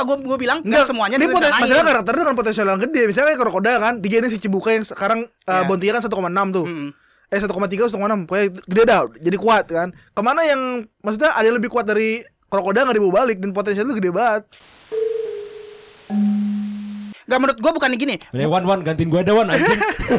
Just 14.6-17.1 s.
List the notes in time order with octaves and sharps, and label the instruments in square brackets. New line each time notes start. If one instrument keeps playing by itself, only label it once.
[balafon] A4 A#4
G#4
G#3